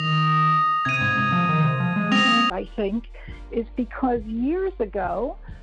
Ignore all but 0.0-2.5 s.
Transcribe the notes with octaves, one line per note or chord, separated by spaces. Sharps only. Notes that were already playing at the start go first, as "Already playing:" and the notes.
Already playing: D#3 D#6 A#6 F7
C3 G#6 D#7
G#2
C3
F3
D#3
C3
F3
G#3
C4 D#6 A#6 F7
A#3